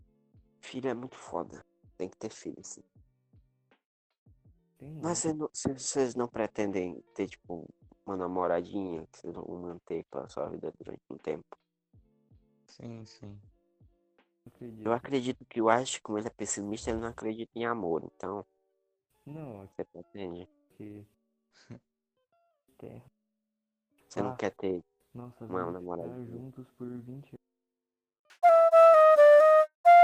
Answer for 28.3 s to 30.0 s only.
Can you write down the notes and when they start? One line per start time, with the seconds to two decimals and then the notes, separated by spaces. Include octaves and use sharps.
28.43 F5
28.49 E5
28.72 E5
28.94 D#5
29.17 D5
29.40 D#5
29.85 F5